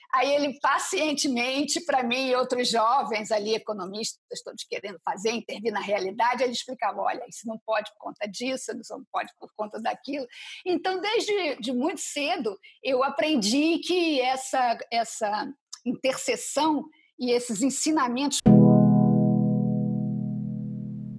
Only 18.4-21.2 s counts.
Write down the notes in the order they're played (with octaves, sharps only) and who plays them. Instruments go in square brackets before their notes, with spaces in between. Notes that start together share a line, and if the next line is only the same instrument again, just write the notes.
[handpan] C3 E3 G#3 B3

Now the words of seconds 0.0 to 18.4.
Aí ele pacientemente, para mim e outros jovens ali, economistas, todos querendo fazer, intervir na realidade, ele explicava: olha, isso não pode por conta disso, isso não pode por conta daquilo. Então, desde de muito cedo, eu aprendi que essa, essa interseção e esses ensinamentos,